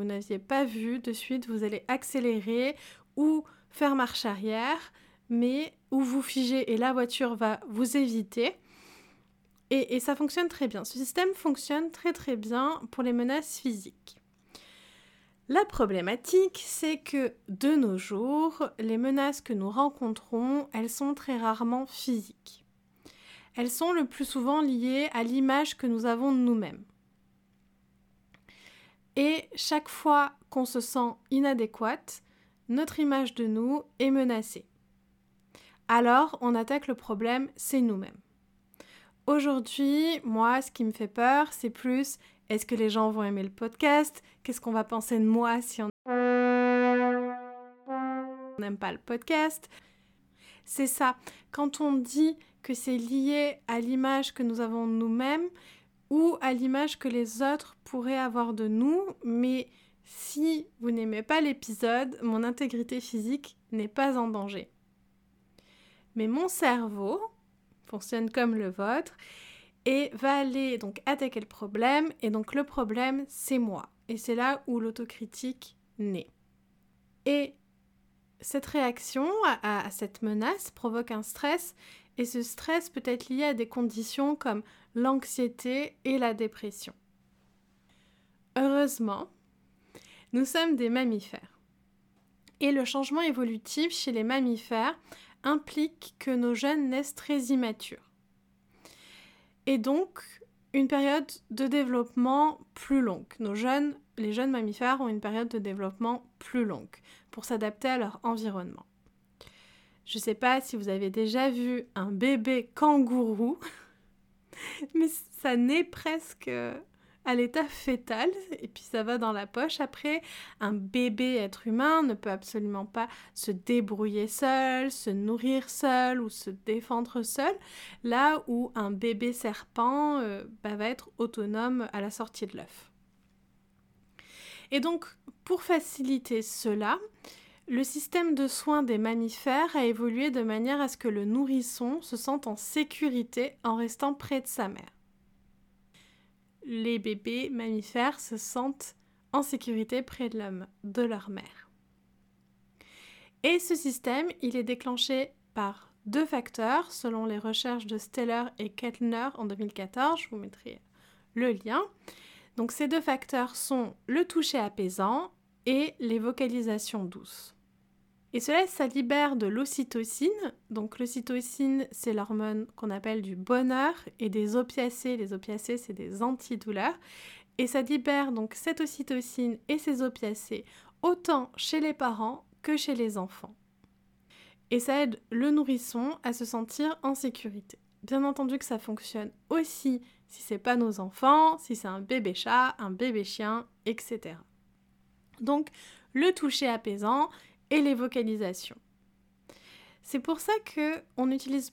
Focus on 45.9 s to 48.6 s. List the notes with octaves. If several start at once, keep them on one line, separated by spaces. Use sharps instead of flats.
B3
C4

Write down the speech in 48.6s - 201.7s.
n'aime pas le podcast? C'est ça. Quand on dit que c'est lié à l'image que nous avons de nous-mêmes, ou à l'image que les autres pourraient avoir de nous, mais si vous n'aimez pas l'épisode, mon intégrité physique n'est pas en danger. Mais mon cerveau fonctionne comme le vôtre et va aller donc attaquer le problème et donc le problème c'est moi et c'est là où l'autocritique naît. Et cette réaction à, à, cette menace provoque un stress et ce stress peut être lié à des conditions comme l'anxiété et la dépression. Heureusement, nous sommes des mammifères. Et le changement évolutif chez les mammifères implique que nos jeunes naissent très immatures. Et donc, une période de développement plus longue. Nos jeunes, les jeunes mammifères ont une période de développement plus longue pour s'adapter à leur environnement. Je ne sais pas si vous avez déjà vu un bébé kangourou, mais ça naît presque à l'état fœtal et puis ça va dans la poche. Après, un bébé être humain ne peut absolument pas se débrouiller seul, se nourrir seul ou se défendre seul, là où un bébé serpent euh, bah, va être autonome à la sortie de l'œuf. Et donc, pour faciliter cela, le système de soins des mammifères a évolué de manière à ce que le nourrisson se sente en sécurité en restant près de sa mère les bébés mammifères se sentent en sécurité près de, de leur mère. Et ce système, il est déclenché par deux facteurs, selon les recherches de Steller et Kettner en 2014. Je vous mettrai le lien. Donc ces deux facteurs sont le toucher apaisant et les vocalisations douces. Et cela, ça libère de l'ocytocine. Donc l'ocytocine, c'est l'hormone qu'on appelle du bonheur et des opiacés. Les opiacés, c'est des antidouleurs. Et ça libère donc cette ocytocine et ces opiacés autant chez les parents que chez les enfants. Et ça aide le nourrisson à se sentir en sécurité. Bien entendu que ça fonctionne aussi si c'est pas nos enfants, si c'est un bébé chat, un bébé chien, etc. Donc le toucher apaisant, et les vocalisations. C'est pour ça que on utilise